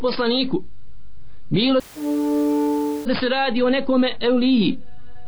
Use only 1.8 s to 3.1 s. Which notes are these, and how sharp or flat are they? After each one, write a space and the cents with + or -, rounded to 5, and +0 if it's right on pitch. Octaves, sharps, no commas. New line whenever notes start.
D4 +0 A4 +0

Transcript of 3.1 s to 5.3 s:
da se radi o nekome euliji